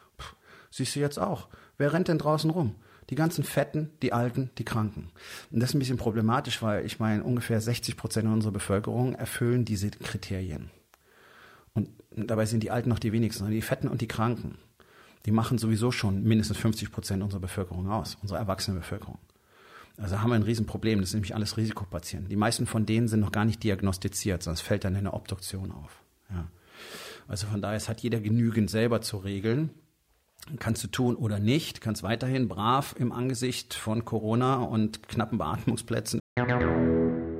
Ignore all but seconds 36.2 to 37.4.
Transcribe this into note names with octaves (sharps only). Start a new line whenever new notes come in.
B2
B2
E2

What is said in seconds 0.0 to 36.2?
Puh, siehst du jetzt auch. Wer rennt denn draußen rum? Die ganzen Fetten, die Alten, die Kranken. Und das ist ein bisschen problematisch, weil ich meine, ungefähr 60 Prozent unserer Bevölkerung erfüllen diese Kriterien. Und dabei sind die Alten noch die wenigsten, sondern die Fetten und die Kranken. Die machen sowieso schon mindestens 50 Prozent unserer Bevölkerung aus, unserer erwachsenen Bevölkerung. Also haben wir ein Riesenproblem, das sind nämlich alles Risikopatienten. Die meisten von denen sind noch gar nicht diagnostiziert, es fällt dann in der Obduktion auf. Ja. Also von daher, es hat jeder genügend selber zu regeln. Kannst du tun oder nicht, kannst weiterhin brav im Angesicht von Corona und knappen Beatmungsplätzen